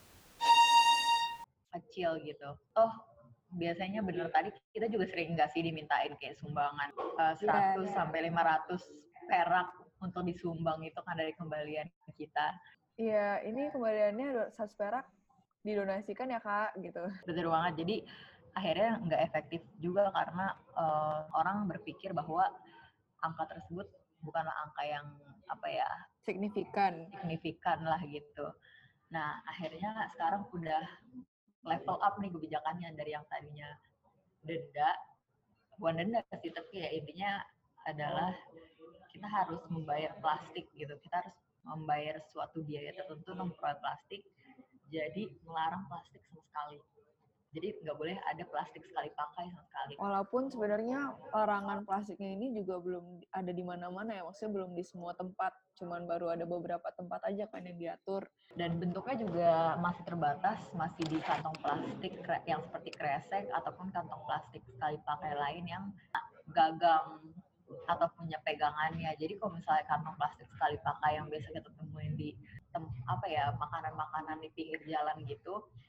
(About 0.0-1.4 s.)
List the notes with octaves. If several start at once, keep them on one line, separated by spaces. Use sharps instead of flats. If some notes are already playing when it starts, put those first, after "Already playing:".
A#5